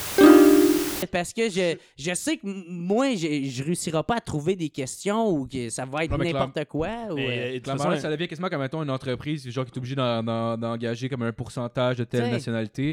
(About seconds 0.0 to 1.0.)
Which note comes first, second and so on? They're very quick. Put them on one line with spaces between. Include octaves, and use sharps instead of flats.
G4 D4 D#4 F4